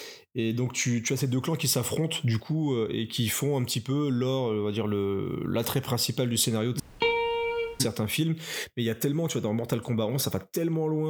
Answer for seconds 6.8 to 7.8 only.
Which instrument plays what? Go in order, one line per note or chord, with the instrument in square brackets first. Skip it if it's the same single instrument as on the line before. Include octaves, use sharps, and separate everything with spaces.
[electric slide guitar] A#4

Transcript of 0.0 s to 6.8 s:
Et donc tu, tu as ces deux clans qui s'affrontent du coup euh, et qui font un petit peu l'or, on va dire le l'attrait principal du scénario de mm.